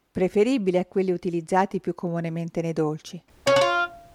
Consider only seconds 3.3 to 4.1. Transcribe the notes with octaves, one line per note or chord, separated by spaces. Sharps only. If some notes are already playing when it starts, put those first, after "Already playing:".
C#4 C#5
D4
F4